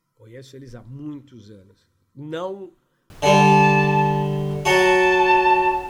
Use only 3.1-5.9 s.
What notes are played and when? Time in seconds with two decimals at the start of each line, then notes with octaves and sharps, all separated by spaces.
3.22 D3 G3 A5
4.65 F#3 F#4 A5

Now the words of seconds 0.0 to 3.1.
Conheço eles há muitos anos. Não